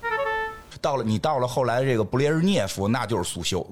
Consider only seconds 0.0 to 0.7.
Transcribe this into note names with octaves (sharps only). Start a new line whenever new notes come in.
A#4
A4
C#5
A4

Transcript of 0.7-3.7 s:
到了你到了后来这个布列日涅夫，那就是苏修。